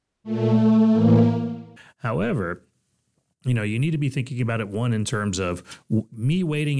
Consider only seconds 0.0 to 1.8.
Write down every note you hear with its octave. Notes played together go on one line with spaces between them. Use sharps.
A#2 A3
A2 E3 A#3